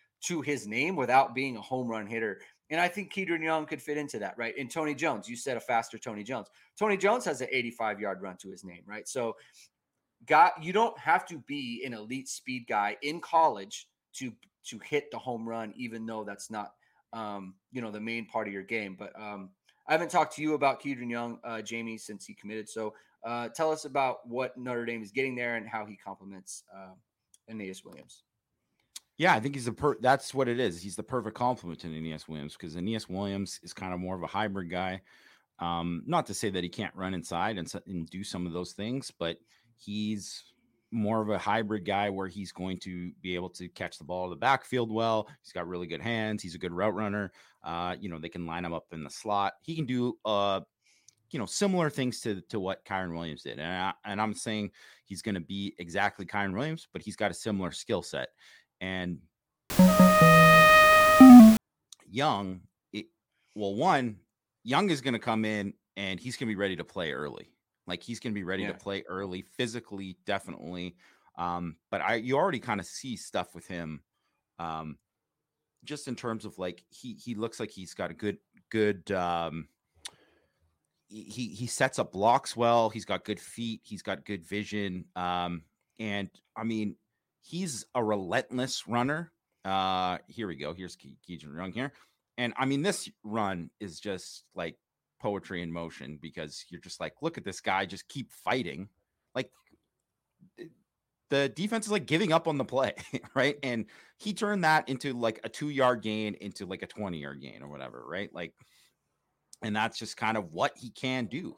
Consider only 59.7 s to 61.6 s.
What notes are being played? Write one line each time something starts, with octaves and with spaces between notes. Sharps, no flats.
F#3
D#5
F#3
E3
C4
B3
A3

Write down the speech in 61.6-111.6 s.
Young, it, well, one, Young is going to come in and he's going to be ready to play early. Like he's going to be ready yeah. to play early, physically, definitely. Um, but I you already kind of see stuff with him Um, just in terms of like he he looks like he's got a good good um he he sets up blocks well he's got good feet he's got good vision um and i mean he's a relentless runner uh here we go here's Kedren Young here and i mean this run is just like poetry in motion because you're just like look at this guy just keep fighting like the defense is like giving up on the play, right? And he turned that into like a two yard gain into like a 20 yard gain or whatever, right? Like, and that's just kind of what he can do.